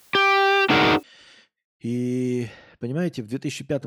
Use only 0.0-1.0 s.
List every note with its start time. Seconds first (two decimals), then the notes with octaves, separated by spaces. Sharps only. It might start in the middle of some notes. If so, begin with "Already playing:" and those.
0.15 G4
0.70 D4 D#4 F#4 G#4 A#4